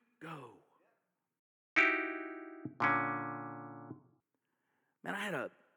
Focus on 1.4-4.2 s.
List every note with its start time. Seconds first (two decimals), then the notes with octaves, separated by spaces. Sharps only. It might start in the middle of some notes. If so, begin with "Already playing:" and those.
1.76 D#4 E4 F#4 G4
2.80 A#2 D3 C#4